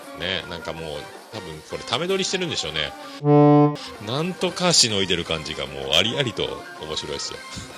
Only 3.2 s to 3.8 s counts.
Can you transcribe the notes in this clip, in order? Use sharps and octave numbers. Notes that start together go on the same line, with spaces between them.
D3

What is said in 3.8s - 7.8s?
なんとかしのいでる感じがもうありありと面白いですよ。